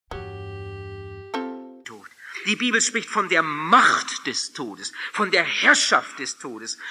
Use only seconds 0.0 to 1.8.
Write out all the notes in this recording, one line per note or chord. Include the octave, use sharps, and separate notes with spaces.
E2 G2 F#3 G4
C4 F4 A4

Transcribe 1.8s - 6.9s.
Tod. Die Bibel spricht von der Macht des Todes, von der Herrschaft des Todes,